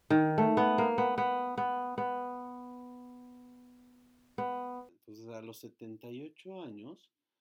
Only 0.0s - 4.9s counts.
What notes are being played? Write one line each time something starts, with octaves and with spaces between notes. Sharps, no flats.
D#3
A3
B3
A#3
B3
B3
B3
B3
B3